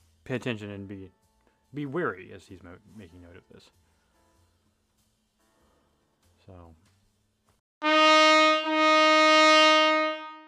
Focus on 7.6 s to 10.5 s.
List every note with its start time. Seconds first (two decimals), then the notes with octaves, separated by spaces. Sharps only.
7.84 D#4
8.66 D#4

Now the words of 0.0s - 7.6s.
pay attention and be be wary as he's mo- making note of this. So,